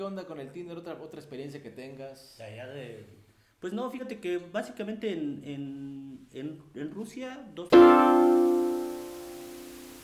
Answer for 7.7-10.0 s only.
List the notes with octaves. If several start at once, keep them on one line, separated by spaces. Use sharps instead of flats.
C4 D4 F4 A4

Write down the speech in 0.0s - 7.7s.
onda con el Tinder? ¿Otra, otra experiencia que tengas? Allá de... Pues no, fíjate que básicamente en, en, en, Rusia, dos,